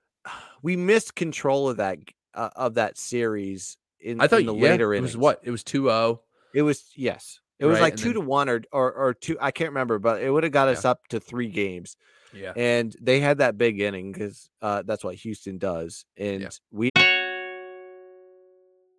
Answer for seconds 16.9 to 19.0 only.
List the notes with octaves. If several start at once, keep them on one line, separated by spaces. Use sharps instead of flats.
F#4 C#5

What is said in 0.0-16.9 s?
we missed control of that uh, of that series in, I thought in the yeah, later it innings. was what it was 2-0. It was yes. It was Right, like two then- to one or, or or two. I can't remember, but it would have got us up to three games. Yeah, and they had that big inning because uh, that's what Houston does, and we